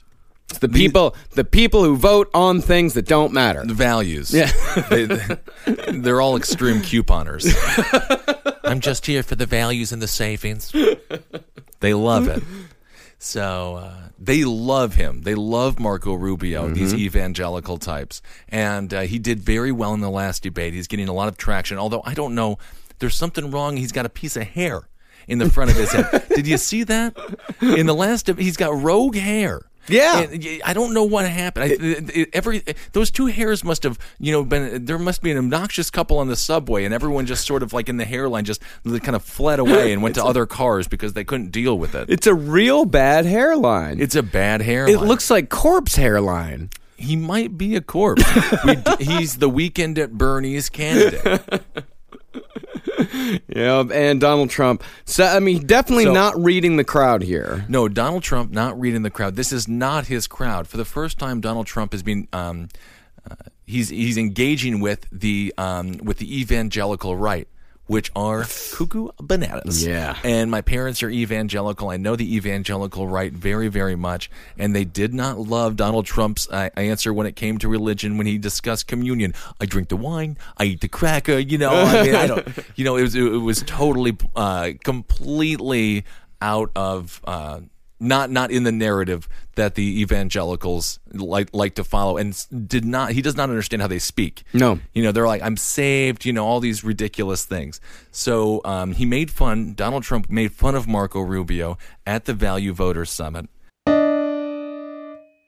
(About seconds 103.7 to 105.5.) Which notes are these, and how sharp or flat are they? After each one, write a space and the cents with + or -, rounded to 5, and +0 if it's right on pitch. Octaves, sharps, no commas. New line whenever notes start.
D4 -5 D#5 +0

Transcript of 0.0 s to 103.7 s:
It's the people. The people who vote on things that don't matter. The values. Yeah. they, they're all extreme couponers. I'm just here for the values and the savings. They love it. So uh, they love him. They love Marco Rubio, these evangelical types. And uh, he did very well in the last debate. He's getting a lot of traction, although I don't know. There's something wrong. He's got a piece of hair in the front of his head. Did you see that? In the last, deb- he's got rogue hair. Yeah. And I don't know what happened. I, it- every those two hairs must have, you know, been there must be an obnoxious couple on the subway, and everyone just sort of like in the hairline just kind of fled away and went to other cars because they couldn't deal with it. It's a real bad hairline. It's a bad hairline. it looks like corpse hairline. he might be a corpse. d- he's the weekend at Bernie's candidate. Yeah, and Donald Trump. So I mean, definitely So- not reading the crowd here. No, Donald Trump not reading the crowd. This is not his crowd. For the first time, Donald Trump has been um, uh, he's he's engaging with the um, with the evangelical right, which are cuckoo bananas. Yeah. And my parents are evangelical. I know the evangelical right very very much, and they did not love Donald Trump's uh, answer when it came to religion when he discussed communion. I drink the wine. I eat the cracker. You know, I mean, I don't. You know, it was it was totally uh, completely out of. Uh, not not in the narrative that the evangelicals like like to follow and did not he does not understand how they speak No. you know they're like i'm saved you know all these ridiculous things so um, he made fun donald trump made fun of marco rubio at the value voters summit